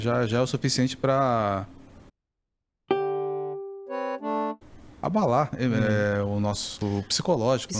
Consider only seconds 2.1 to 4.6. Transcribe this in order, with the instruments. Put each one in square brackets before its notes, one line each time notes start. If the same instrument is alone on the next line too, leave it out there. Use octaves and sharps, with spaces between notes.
[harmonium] D3 [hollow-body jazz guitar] G4
[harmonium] C4 B4 C#5
A3 D4